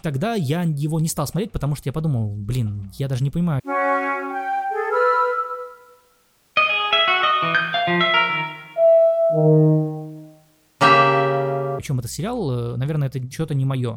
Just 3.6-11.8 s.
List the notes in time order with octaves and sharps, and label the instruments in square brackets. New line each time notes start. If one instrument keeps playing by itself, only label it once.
[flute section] C#4 F#4
G5
G#4 A4
B4 E6 F6
[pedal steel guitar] D#5
G#4
E5
F#4
D#5
E3
G6
F5
F3
E5
A#4
D#3
[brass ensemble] E5
D#3
[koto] C#3 A#3 G4 E5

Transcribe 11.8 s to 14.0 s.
о чем это сериал, э, наверное, это что-то не мое.